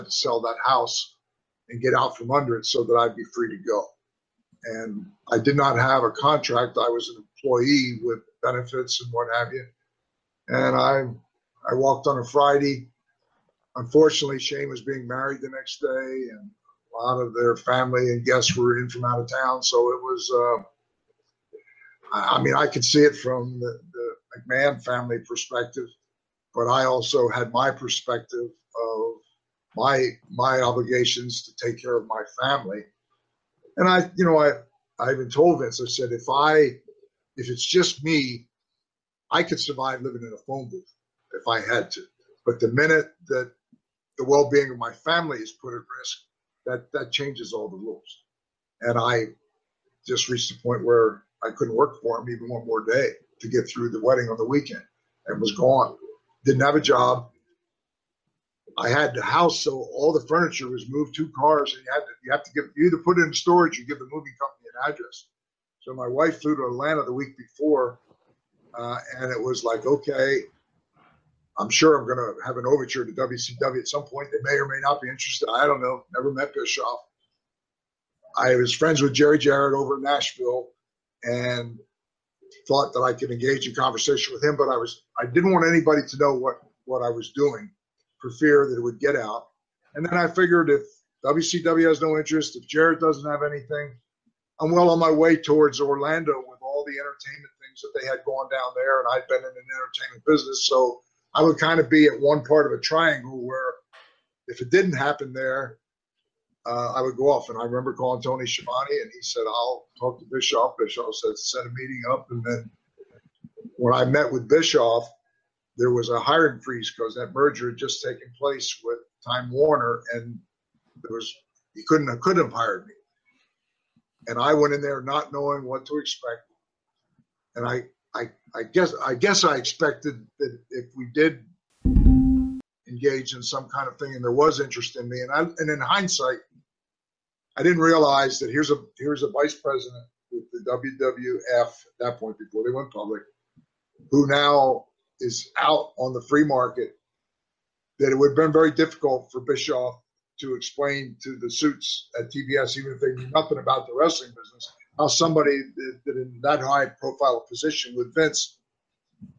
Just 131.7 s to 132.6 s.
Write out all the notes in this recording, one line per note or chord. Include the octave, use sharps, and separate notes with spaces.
C4
C#4
C4